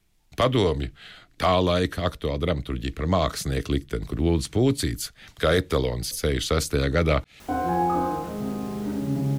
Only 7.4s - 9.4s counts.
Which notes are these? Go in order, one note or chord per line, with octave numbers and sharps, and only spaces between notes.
C4 F#5
F3
G#5
F3
D#6
C4
D#3
G#3
C3
C3
G#3
C#4
C#3
C#3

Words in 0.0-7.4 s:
padomju. Tā laika aktuāla dramaturgija par mākslinieku likteni, kur Ulrichs Pūcīts, kā etalons 66. gadā,